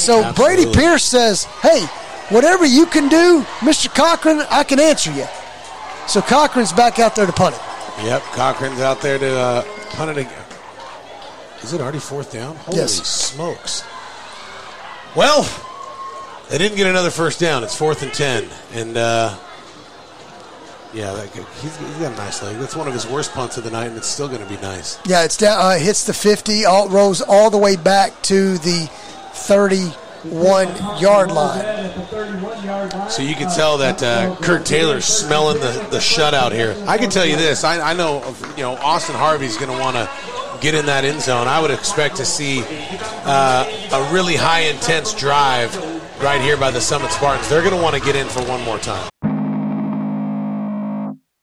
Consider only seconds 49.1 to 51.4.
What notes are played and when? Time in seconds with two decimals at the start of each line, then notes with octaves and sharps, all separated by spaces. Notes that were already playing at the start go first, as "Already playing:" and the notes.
49.23 D#3 G#3 A3 C4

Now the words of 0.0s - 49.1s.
So Absolutely. Brady Pierce says, hey, whatever you can do, Mr. Cochran, I can answer you. So Cochran's back out there to punt it. Yep, Cochran's out there to uh, punt it again. Is it already fourth down? Holy yes. smokes. Well, they didn't get another first down. It's fourth and 10. And, uh, yeah, that, he's, he's got a nice leg. That's one of his worst punts of the night, and it's still going to be nice. Yeah, it's down, uh, hits the 50, all, rolls all the way back to the 31 yard line. So you can tell that uh, Kurt Taylor's smelling the, the shutout here. I can tell you this: I, I know you know Austin Harvey's going to want to get in that end zone. I would expect to see uh, a really high intense drive right here by the Summit Spartans. They're going to want to get in for one more time.